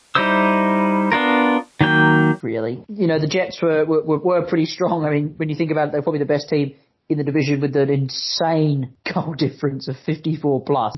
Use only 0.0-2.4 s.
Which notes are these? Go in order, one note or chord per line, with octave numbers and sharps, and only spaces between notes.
G3 D#4 E4 C5 E6
B3 D4 F4 A#4
D#3 F#3 A#3 G5